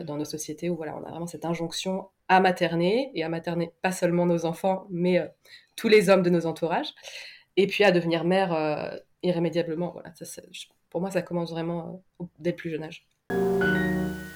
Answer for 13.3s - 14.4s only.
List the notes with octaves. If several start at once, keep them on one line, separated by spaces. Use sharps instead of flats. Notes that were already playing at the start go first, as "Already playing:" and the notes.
Already playing: C2 C3 F#3 A#3 G#6
D#2 D#3 F#3 F#6
A#6